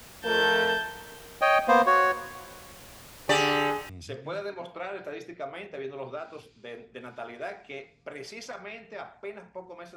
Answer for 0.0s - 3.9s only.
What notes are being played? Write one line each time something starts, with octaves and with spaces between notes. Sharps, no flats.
F2 A3 A#4 A5 G6
C#5 D#5 G5
A#3 B3 C5
F#4 C#5
D3 G4 G#4 D5